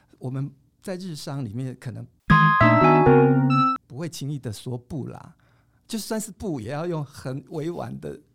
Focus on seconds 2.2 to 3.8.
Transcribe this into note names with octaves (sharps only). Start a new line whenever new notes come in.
D#3 E3 G#3 C6 D#6 G#6
A#2 A3 D4 D#4 E5 E6
D#3 B3 F#4 G#5
C#3 B3 C4 A#4
E6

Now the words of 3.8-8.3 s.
不会轻易的说不啦，就算是不，也要用很委婉的